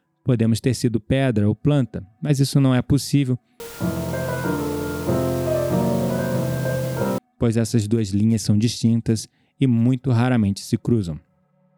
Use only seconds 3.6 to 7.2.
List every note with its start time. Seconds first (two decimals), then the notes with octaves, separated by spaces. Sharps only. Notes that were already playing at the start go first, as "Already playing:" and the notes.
Already playing: A#4
3.81 F1 F2 C3 E3
4.13 C5
4.28 B4
4.44 F1 F2 D3 A#4
4.59 A4
5.07 F2 C3 F3 G#3 C4
5.46 D#5
5.54 D5
5.70 F2 C3 D#3 F#3 A#3 D5
5.81 D5
5.91 C#5
6.01 C5
6.10 B4
6.19 C5
6.33 F1 E2 C3
6.65 C5
6.97 A#2 G3 C4 A#4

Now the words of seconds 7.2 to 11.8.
pois essas duas linhas são distintas e muito raramente se cruzam.